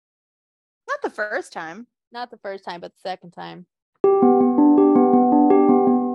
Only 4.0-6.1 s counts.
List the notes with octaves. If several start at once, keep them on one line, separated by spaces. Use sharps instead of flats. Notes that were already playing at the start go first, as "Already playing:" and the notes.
G4
B3
B3
D4
G4
B3
B3
D4
G4
B3
B3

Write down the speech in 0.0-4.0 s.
Not the first time. Not the first time, but the second time.